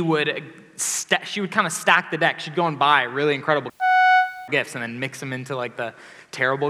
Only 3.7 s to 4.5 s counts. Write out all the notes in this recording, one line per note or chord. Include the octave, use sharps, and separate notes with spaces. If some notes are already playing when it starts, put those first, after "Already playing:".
F#5